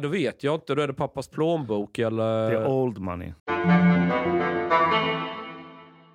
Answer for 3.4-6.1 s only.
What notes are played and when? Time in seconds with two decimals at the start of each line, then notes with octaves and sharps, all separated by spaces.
3.48 D3 F4
3.64 F3
3.69 D3
3.79 F3
3.89 D3
3.95 C4
4.10 B2 C4
4.25 F4
4.40 D3 C4
4.55 F4
4.70 E3 C4
4.85 E3
4.91 A3
5.02 C4